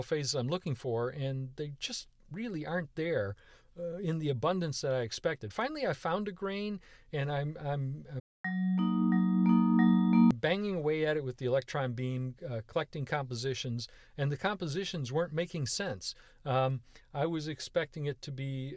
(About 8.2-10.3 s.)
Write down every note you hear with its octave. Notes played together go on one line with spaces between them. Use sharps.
F#3
A#3 D#4
F#3
A#3 D#4
F#3
A#3 D#4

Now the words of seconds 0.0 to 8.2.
phases I'm looking for, and they just really aren't there uh, in the abundance that I expected. Finally, I found a grain, and I'm I'm uh,